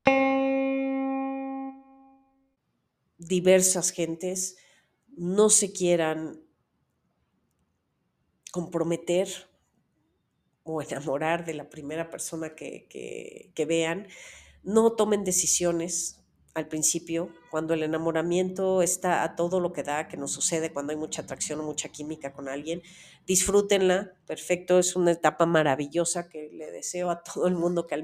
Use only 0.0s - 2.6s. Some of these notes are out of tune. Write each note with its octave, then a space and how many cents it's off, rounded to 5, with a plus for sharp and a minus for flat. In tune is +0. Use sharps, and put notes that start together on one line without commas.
C4 +45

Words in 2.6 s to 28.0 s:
diversas gentes, no se quieran comprometer o enamorar de la primera persona que, vean, no tomen decisiones al principio, cuando el enamoramiento está a todo lo que da, que nos sucede cuando hay mucha atracción o mucha química con alguien, disfrútenla, perfecto, es una etapa maravillosa que le deseo a todo el mundo que al